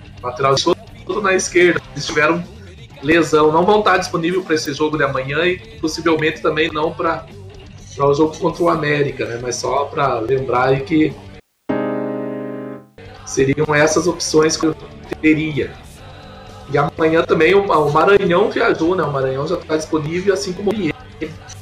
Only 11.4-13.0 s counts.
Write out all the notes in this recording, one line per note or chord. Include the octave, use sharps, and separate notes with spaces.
C3 G#3 D4 D#4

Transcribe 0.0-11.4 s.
lateral todo na esquerda. Eles tiveram lesão, não vão estar disponível para esse jogo de amanhã e possivelmente também não para o jogo contra o América, né? Mas só para lembrar que